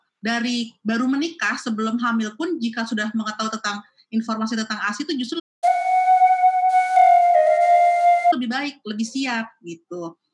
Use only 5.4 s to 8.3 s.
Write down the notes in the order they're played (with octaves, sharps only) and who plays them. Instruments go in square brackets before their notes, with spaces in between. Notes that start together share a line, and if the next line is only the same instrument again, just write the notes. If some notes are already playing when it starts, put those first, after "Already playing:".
[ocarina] F5
F#5
F#5
F5
F5
D#5
F5
F5